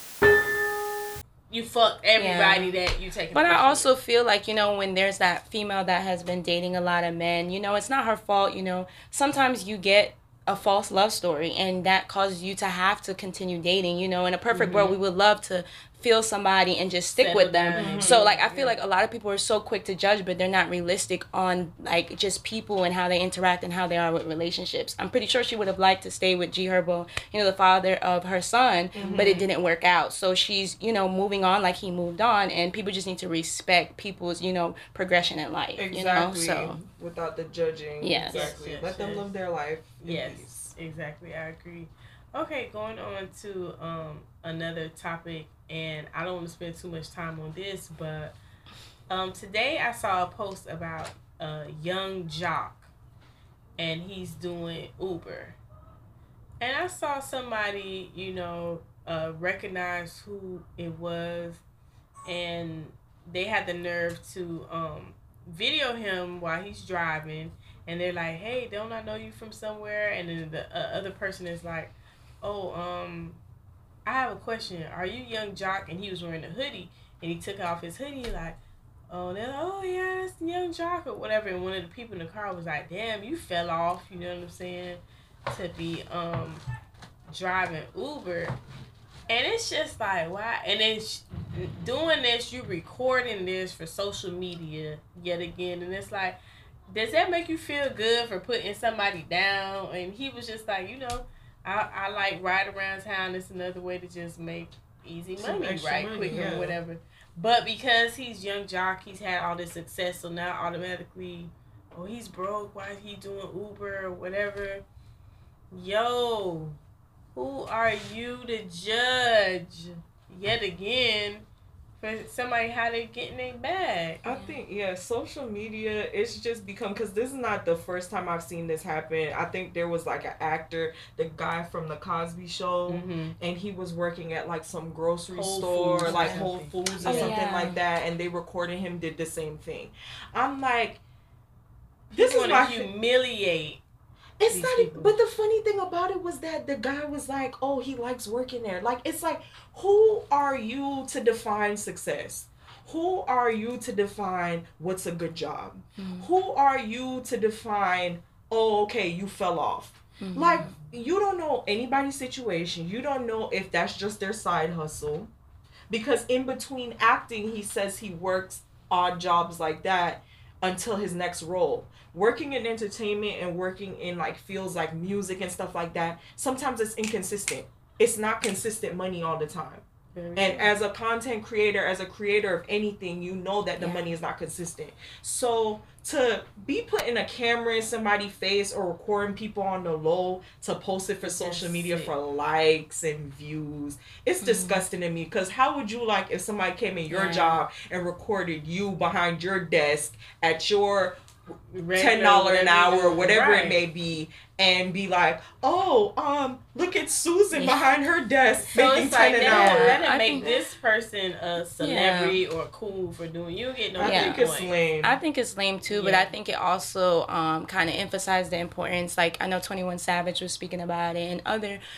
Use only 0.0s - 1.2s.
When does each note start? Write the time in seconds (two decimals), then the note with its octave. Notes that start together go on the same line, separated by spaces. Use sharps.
0.22 G#4 A6